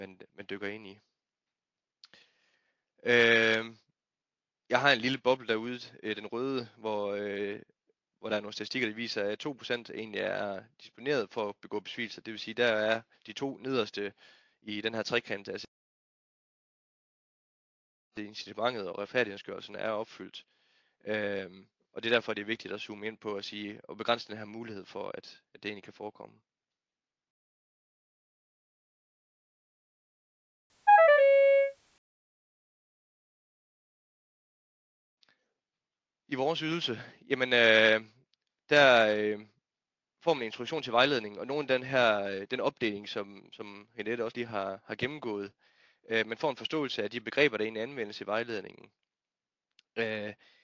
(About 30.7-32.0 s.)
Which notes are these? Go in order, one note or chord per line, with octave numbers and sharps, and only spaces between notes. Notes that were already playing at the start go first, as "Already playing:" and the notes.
G#5
E5
D5
C#5